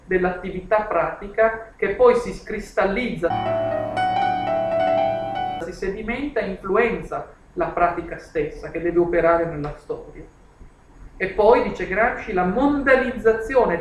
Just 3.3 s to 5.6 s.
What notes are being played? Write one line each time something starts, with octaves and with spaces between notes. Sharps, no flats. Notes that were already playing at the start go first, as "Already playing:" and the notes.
Already playing: B1 A2 F#5 G5
E5
D#5
F#5
G5
F#5
E5
E5
F#5
E5
G5
F#5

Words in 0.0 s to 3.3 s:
dell'attività pratica che poi si cristallizza,